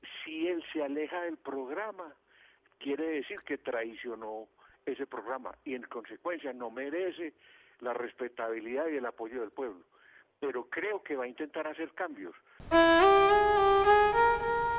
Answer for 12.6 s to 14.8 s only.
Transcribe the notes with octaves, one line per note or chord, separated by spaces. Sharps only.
E4
G4
G#4
G4
G#4
A#4
A#4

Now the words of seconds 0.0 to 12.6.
Si él se aleja del programa, quiere decir que traicionó ese programa y en consecuencia no merece la respetabilidad y el apoyo del pueblo. Pero creo que va a intentar hacer cambios,